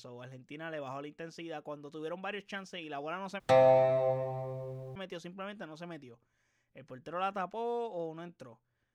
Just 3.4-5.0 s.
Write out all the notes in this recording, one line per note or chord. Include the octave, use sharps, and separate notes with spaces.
C3